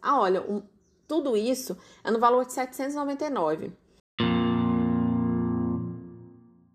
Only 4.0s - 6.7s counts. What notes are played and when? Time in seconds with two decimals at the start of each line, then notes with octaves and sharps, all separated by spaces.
4.20 F2 A#2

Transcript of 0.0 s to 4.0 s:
Ah, olha, um, tudo isso é no valor de 799